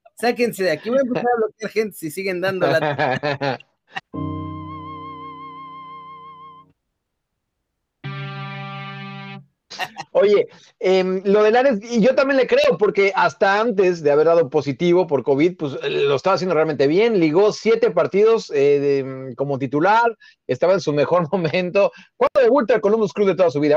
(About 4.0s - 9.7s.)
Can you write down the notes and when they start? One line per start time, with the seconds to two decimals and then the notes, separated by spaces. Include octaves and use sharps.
4.14 F#2 D#3 C6
8.04 C#3 G3 G4